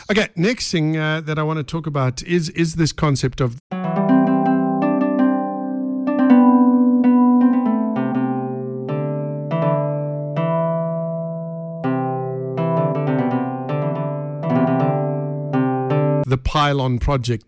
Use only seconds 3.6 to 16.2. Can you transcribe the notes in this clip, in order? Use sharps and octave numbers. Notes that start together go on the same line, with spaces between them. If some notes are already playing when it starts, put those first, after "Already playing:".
F#3
E3
G3
C4
C4
C4
D4
D4
C4
D4
C4
B3
B3
C4
B3
A3
C3
C3
D3
E3
D3
E3
C3
E3
D3
D3
C3
B2
C3
D3
E3
D3
E3
B2
C3
C3
D3
C3
D3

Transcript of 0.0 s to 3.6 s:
Okay, next thing uh, that I want to talk about is is this concept of